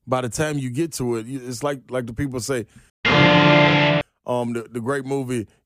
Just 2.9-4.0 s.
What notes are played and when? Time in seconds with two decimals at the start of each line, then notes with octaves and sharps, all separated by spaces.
3.05 D3 E3 F3 F5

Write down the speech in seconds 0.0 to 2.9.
By the time you get to it, it's like like the people say,